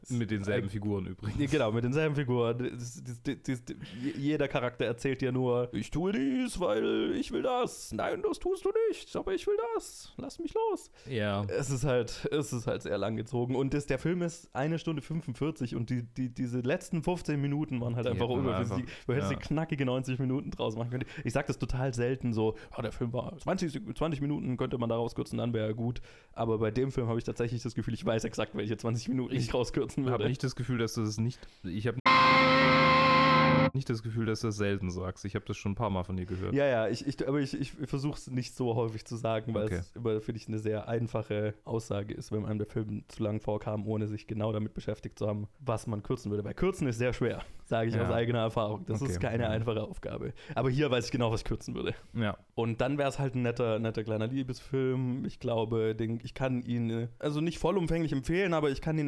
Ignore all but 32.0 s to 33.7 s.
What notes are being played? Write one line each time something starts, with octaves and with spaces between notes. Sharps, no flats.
D#2 C4